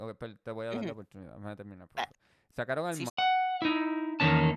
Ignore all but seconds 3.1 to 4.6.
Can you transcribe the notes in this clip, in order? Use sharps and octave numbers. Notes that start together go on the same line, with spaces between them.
F#5
D#4 E4
E2 D#3 A#3 C#4 A5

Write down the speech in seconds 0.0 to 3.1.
Ok, pero te voy a dar la oportunidad. Déjame terminar. por Dale. favor. Sacaron el Sí, sí.